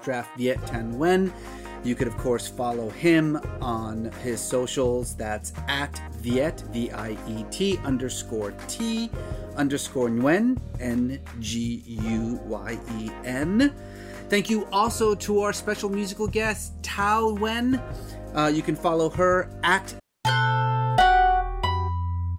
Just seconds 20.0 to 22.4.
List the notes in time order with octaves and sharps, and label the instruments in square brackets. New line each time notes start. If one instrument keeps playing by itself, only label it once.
[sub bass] B2 [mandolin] A4 C5 F#6
[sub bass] E1 [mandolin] F#4 G4 [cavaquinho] F#5
[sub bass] F2 [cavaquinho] B5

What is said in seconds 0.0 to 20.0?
Draft Viet Thanh Nguyen. You could, of course, follow him on his socials. That's at Viet, V I E T underscore T underscore Nguyen, N G U Y E N. Thank you also to our special musical guest, Thao Nguyen. Uh, you can follow her at